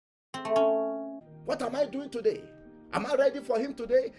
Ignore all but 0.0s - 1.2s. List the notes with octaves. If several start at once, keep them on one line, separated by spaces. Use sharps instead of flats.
C4
A3
C#4